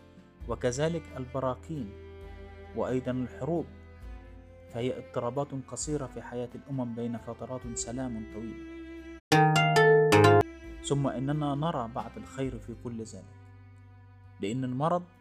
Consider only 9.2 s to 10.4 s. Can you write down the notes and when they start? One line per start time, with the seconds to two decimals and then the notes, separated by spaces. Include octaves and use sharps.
9.32 D#3
9.56 F5
9.76 A4
10.12 G#2
10.24 F4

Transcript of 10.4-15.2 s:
ثم إننا نرى بعض الخير في كل ذلك. لأن المرض